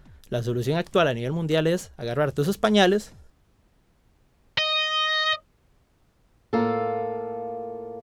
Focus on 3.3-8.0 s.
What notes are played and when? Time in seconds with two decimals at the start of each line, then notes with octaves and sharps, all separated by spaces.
4.58 D#5
6.53 A2 A#3 F4 A4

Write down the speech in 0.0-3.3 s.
La solución actual a nivel mundial es agarrar todos esos pañales